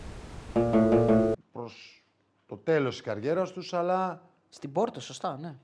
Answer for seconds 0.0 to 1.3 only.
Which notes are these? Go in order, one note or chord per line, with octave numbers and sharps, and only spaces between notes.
A#2
A2
A#2
A2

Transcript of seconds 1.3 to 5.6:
προς το τέλος της καριέρας τους, αλλά Στην Πόρτο, σωστά, ναι.